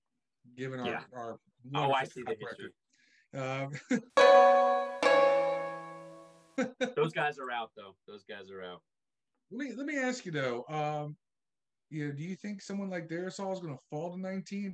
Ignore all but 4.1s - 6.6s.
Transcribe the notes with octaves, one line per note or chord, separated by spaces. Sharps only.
B3 B4 C#5
E3 C#5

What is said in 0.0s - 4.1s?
given our, yeah. our oh, I see the record. Um,